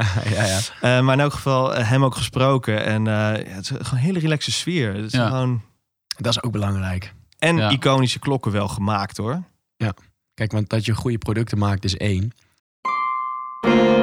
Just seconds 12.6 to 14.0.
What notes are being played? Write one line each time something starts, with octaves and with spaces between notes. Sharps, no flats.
C6 D6
D2 A#3 F4 C5